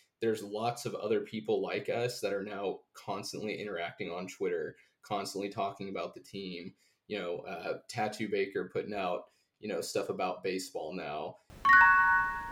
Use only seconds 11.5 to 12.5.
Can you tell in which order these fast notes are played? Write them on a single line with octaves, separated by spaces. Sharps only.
C#6 A#6 F#6 G#6 A#5